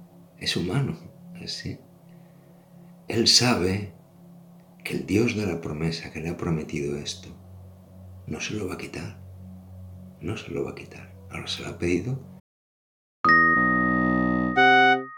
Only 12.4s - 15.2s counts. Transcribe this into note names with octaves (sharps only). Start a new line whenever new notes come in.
E2 D#6 A#6
B1
C3 F#5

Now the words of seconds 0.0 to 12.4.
Es humano, ¿sí? Él sabe que el Dios de la promesa que le ha prometido esto no se lo va a quitar. No se lo va a quitar. Ahora se lo ha pedido,